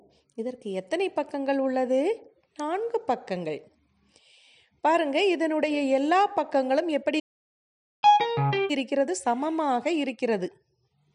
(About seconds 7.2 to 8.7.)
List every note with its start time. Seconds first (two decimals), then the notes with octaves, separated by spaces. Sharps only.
8.04 G#5
8.21 A#4
8.37 C#3
8.53 G4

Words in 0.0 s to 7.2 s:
இதற்கு எத்தனை பக்கங்கள் உள்ளது? நான்கு பக்கங்கள். பாருங்க இதனுடைய எல்லா பக்கங்களும் எப்படி